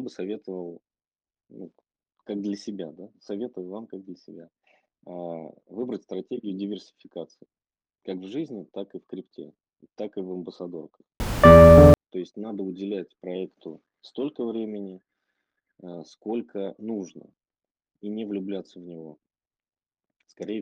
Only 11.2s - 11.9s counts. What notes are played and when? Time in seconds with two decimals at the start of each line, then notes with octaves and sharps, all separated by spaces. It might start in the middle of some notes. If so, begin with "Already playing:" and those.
11.44 E2 D5
11.78 D3